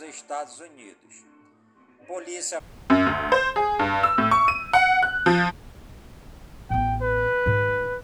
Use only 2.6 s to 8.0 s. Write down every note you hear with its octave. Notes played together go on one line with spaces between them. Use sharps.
F#2
D2
C5
G#4
G2
E6
A2
C#6
D#7
F#5
F#6
F3
A1 B3 G5
B4
G#2 D#3